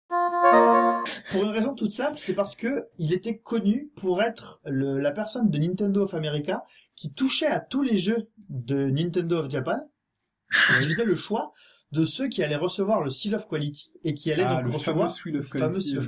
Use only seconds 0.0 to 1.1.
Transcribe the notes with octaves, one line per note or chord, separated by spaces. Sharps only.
F4
F4
C#5
A#3 D#5
F4 C#5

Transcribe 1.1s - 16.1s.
pour une raison toute simple, c'est parce que il était connu pour être le, la personne de Nintendo of America qui touchait à tous les jeux de Nintendo of Japan. Il faisait le choix de ceux qui allaient recevoir le Seal of Quality et qui allaient Ah, donc le recevoir fameux Seal of le fameux Seal of.